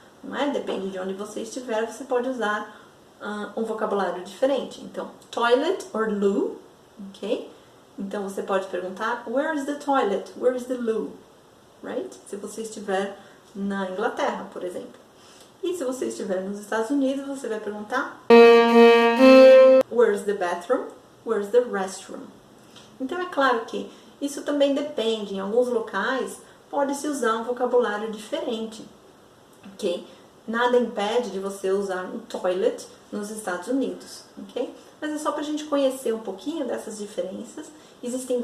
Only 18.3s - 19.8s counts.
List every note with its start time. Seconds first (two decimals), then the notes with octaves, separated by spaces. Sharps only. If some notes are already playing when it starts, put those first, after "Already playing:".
Already playing: A#3
18.70 A#3
19.18 C4